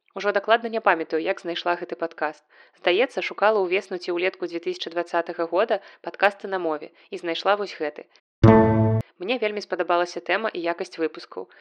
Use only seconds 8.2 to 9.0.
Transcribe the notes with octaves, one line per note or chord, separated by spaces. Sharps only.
A2 A3